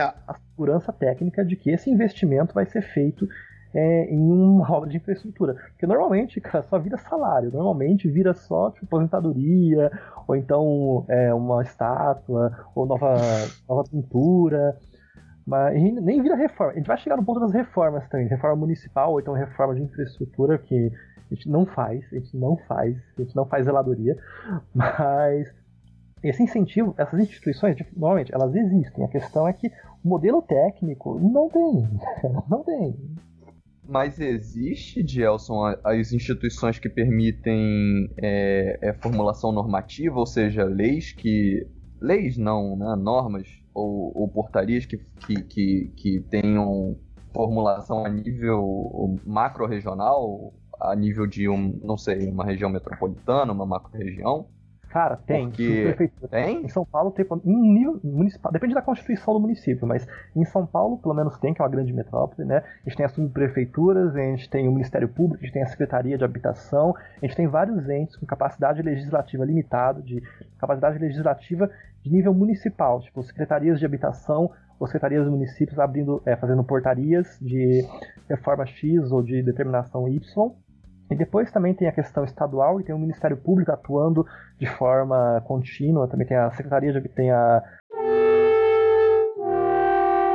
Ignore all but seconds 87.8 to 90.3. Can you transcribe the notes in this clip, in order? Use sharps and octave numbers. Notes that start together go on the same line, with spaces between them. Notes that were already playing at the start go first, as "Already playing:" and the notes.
B2 G4 A4
A#2 F4 G4